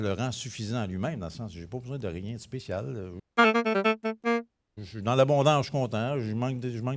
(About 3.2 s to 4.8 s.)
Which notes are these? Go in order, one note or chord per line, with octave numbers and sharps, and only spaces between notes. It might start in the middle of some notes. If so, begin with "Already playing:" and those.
A#3
A3
A#3
A3
G3
A3
A3
A#3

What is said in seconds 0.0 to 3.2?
le rend suffisant à lui-même, dans le sens, je n'ai pas besoin de rien de spécial.